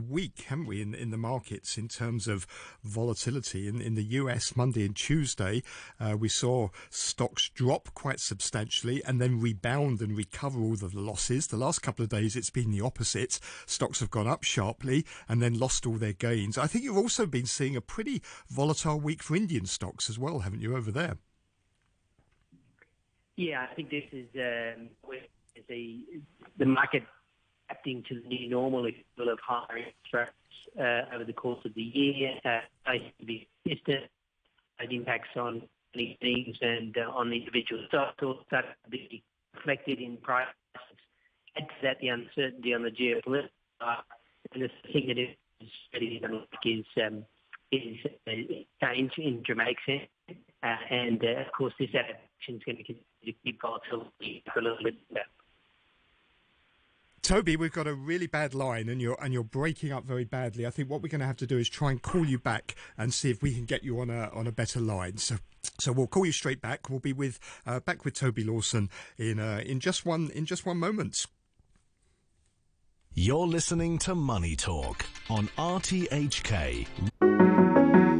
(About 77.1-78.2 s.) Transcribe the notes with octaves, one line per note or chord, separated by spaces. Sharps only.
G#2 F#4
F#3
E2 F#3
C#4
F#3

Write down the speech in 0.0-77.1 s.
week, haven't we, in, in the markets in terms of volatility. In, in the US, Monday and Tuesday, uh, we saw stocks drop quite substantially and then rebound and recover all the losses. The last couple of days, it's been the opposite. Stocks have gone up sharply and then lost all their gains. I think you've also been seeing a pretty volatile week for Indian stocks as well, haven't you, over there? Yeah, I think this is um, a the market adapting to the new normal, will, of higher interest rates uh, over the course of the year. Uh, be consistent. It impacts on these things and uh, on the individual stocks also start to be reflected in prices. Add to that the uncertainty on the geopolitical and the thing that is really like is um, is a change in dramatic sense. Uh, and uh, of course, this adaptation is going to continue to keep volatility for a little bit. Uh, Toby, we've got a really bad line, and you're and you're breaking up very badly. I think what we're going to have to do is try and call you back and see if we can get you on a on a better line. So. So we'll call you straight back. We'll be with uh, back with Toby Lawson in uh, in just one in just one moment. You're listening to Money Talk on RTHK